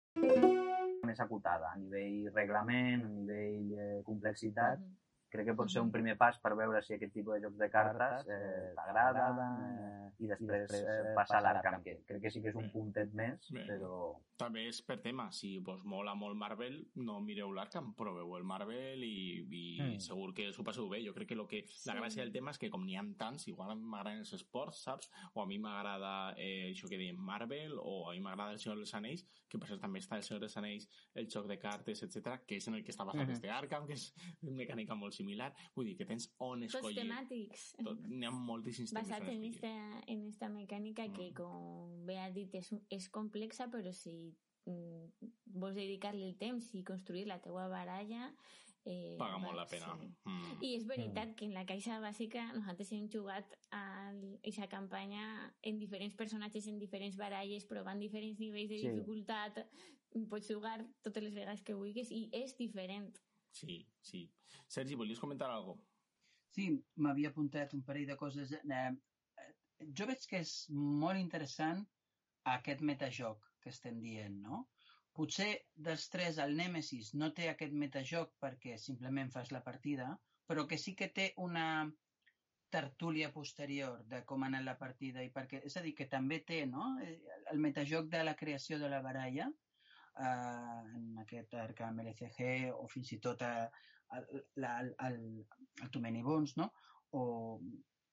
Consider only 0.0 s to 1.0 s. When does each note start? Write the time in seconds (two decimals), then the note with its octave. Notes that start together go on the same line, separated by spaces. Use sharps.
0.16 E4
0.23 C4
0.29 C5
0.36 B3
0.42 F#4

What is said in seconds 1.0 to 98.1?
més acotada, a nivell reglament, a nivell eh, complexitat, Mhm. Crec que pot ser un primer pas per veure si aquest tipus de jocs de cartes eh, t'agraden eh, i després eh, passar a l'Arkham, que crec que sí que és un puntet més, però, També és per tema. Si vos mola molt Marvel, no mireu l'Arkham, proveu el Marvel i, i mm. segur que s'ho passeu bé. Jo crec que, lo que sí. la gràcia del tema és que com n'hi ha tants, igual m'agraden els esports, saps? O a mi m'agrada eh, això que diem Marvel, o a mi m'agrada el Senyor dels Anells, que per cert també està el Senyor dels Anells, el xoc de cartes, etc que és en el que està basat mm -hmm. este Arkham, que és una mecànica molt similar. Vull dir que tens on escollir. Tots temàtics. N'hi ha moltíssims temes Basat en esta, en esta mecànica mm. que, com bé ha dit, és, és complexa, però si mm, vols dedicar-li el temps i construir la teua baralla eh, paga molt la pena sí. mm. i és veritat mm. que en la caixa bàsica nosaltres hem jugat a aquesta campanya en diferents personatges en diferents baralles provant diferents nivells de sí. dificultat pots jugar totes les vegades que vulguis i és diferent. Sí, sí. Sergi, volies comentar alguna cosa? Sí, m'havia apuntat un parell de coses. Eh, jo veig que és molt interessant aquest metajoc que estem dient, no? Potser dels tres el Nemesis no té aquest metajoc perquè simplement fas la partida, però que sí que té una tertúlia posterior de com ha anat la partida i perquè, és a dir, que també té no? Eh, el metajoc de la creació de la baralla, eh, en aquest Arkham LCG o fins i tot a, a, a, al, al Too Many Bones, no? O,